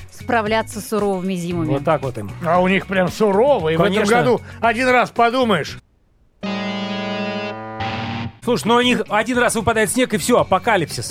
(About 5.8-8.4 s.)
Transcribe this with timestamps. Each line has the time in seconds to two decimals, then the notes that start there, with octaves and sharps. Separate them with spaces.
6.44 A2 G3 G#4 D#5
7.80 G2 A#2 G5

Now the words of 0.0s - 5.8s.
справляться с суровыми зимами. Вот так вот им. А у них прям сурово. И в Конечно. этом году один раз подумаешь.